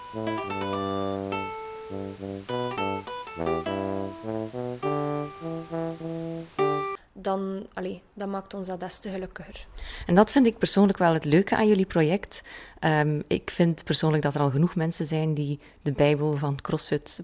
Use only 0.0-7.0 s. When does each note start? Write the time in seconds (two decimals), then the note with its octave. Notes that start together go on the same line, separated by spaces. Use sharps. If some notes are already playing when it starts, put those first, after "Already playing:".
Already playing: B4
0.14 A2
0.27 E4
0.38 G4
0.44 G2
0.50 A4
0.61 B4
0.73 D5
1.32 A4
1.90 G2
2.19 G2
2.49 B2 B4
2.71 G4
2.77 G2 A4
3.07 B4
3.27 A4
3.37 E2
3.46 G4
3.66 G2 E4
4.24 A2
4.53 B2
4.83 D3 G4
5.41 E3
5.71 E3
6.00 E3
6.58 D3 G4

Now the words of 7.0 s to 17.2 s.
dan, allee, dat maakt ons dat des te gelukkiger. En dat vind ik persoonlijk wel het leuke aan jullie project. Um, ik vind persoonlijk dat er al genoeg mensen zijn die de Bijbel van CrossFit